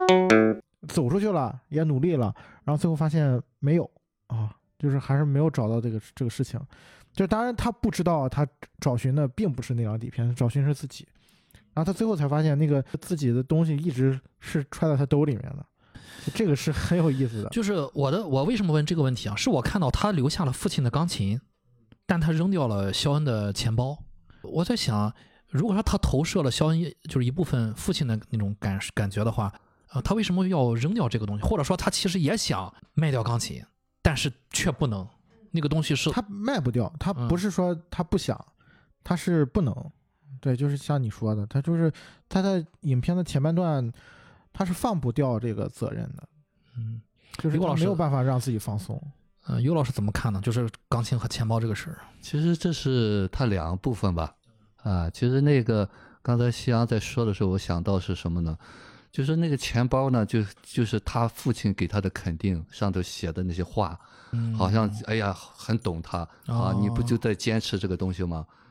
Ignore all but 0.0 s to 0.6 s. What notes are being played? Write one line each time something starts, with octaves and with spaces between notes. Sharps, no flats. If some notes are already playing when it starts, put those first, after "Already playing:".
Already playing: F#4
F#3
A2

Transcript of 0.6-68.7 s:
走出去了，也努力了，然后最后发现没有啊，就是还是没有找到这个这个事情。就当然他不知道，他找寻的并不是那张底片，找寻是自己。然后他最后才发现，那个自己的东西一直是揣在他兜里面的，这个是很有意思的。就是我的，我为什么问这个问题啊？是我看到他留下了父亲的钢琴，但他扔掉了肖恩的钱包。我在想，如果说他投射了肖恩就是一部分父亲的那种感感觉的话，呃，他为什么要扔掉这个东西？或者说他其实也想卖掉钢琴，但是却不能，那个东西是他卖不掉，他嗯不是说他不想，他是不能。对，就是像你说的，他就是他在影片的前半段，他是放不掉这个责任的，嗯就是没有办法让自己放松。呃，尤老师怎么看呢？就是钢琴和钱包这个事儿。其实这是它两个部分吧，啊，其实那个刚才夕阳在说的时候，我想到是什么呢？就是那个钱包呢，就就是他父亲给他的肯定，上头写的那些话，嗯好像哎呀很懂他啊哦，你不就在坚持这个东西吗？